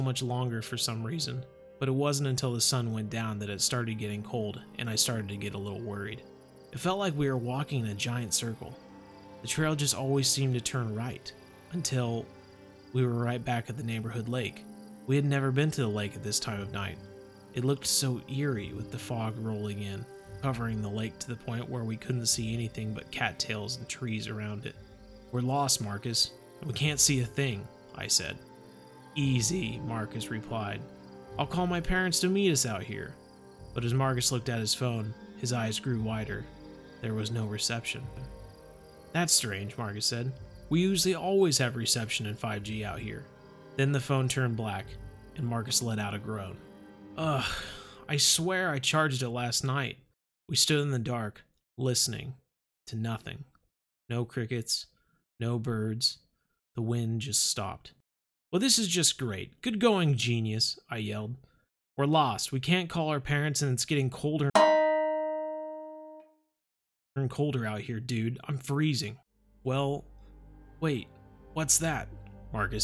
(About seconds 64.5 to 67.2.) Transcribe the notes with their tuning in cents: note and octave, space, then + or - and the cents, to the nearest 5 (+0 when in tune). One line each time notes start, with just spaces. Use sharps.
D#4 +0 B5 +0